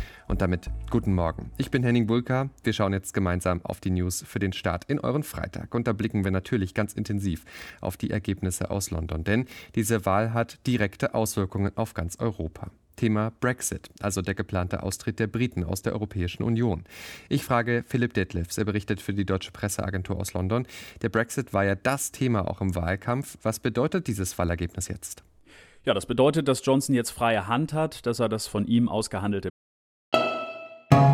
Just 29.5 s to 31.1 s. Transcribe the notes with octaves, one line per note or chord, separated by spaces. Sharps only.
E5
C#3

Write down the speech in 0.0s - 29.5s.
Und damit guten Morgen. Ich bin Henning Bulka. Wir schauen jetzt gemeinsam auf die News für den Start in euren Freitag. Und da blicken wir natürlich ganz intensiv auf die Ergebnisse aus London, denn diese Wahl hat direkte Auswirkungen auf ganz Europa. Thema Brexit, also der geplante Austritt der Briten aus der Europäischen Union. Ich frage Philipp Detlefs, er berichtet für die deutsche Presseagentur aus London. Der Brexit war ja das Thema auch im Wahlkampf. Was bedeutet dieses Wahlergebnis jetzt? Ja, das bedeutet, dass Johnson jetzt freie Hand hat, dass er das von ihm ausgehandelte